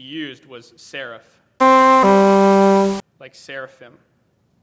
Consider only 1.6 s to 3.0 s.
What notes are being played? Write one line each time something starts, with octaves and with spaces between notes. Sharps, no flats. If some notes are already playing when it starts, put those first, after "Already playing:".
Already playing: C4
G3